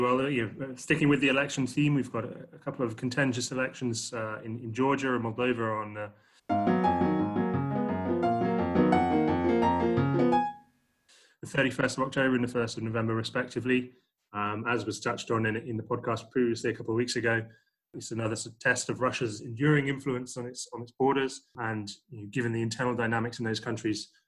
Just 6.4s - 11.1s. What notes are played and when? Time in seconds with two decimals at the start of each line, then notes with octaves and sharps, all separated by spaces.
6.49 G#2 F5
6.67 F#3 B3
6.84 F2 G#5
7.01 D#3 F#3
7.19 G#2
7.36 F#3 A#3
7.53 C#3
7.70 G#3
7.75 B3
7.89 F#2
8.05 F3 B3
8.23 A#2 F5
8.41 F#3 A#3
8.58 F2
8.75 D#3 F#3 B3
8.92 F2 F#5
9.10 D#3 A#3
9.28 F2
9.44 F3 A#3
9.62 F2 A#5
9.80 F3 A#3
9.97 C#3
10.14 F3
10.19 B3
10.32 G#5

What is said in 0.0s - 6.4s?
Well, uh, yeah, sticking with the election theme, we've got a, couple of contentious elections uh, in, in Georgia and Moldova on uh,